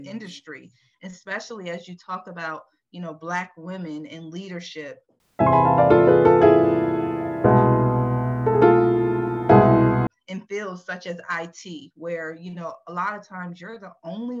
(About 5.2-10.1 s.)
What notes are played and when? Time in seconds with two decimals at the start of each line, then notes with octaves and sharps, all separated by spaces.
5.39 E2 C3 E3 E5 G#5
5.46 C6
5.52 G#5 B5
5.65 F5 A5
5.78 D5 F5
5.90 F4 A4
6.07 G#4 B4
6.25 F4 A4
6.41 E4 G#4
7.44 C2 B2 G#3
8.46 A4
8.54 G#4
8.62 F4 A4
9.49 C2 B2 G#3 E4 G#4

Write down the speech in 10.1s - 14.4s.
in fields such as IT, where you know a lot of times you're the only